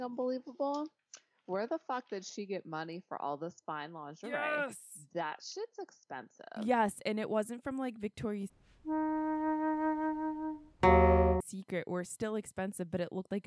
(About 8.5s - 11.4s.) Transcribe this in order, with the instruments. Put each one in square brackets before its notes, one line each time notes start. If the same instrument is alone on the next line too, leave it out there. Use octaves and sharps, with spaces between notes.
[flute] D#4
[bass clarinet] D#2 [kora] F#3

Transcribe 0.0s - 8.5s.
unbelievable. Where the fuck did she get money for all this fine lingerie? Yes. That shit's expensive. Yes, and it wasn't from like Victoria's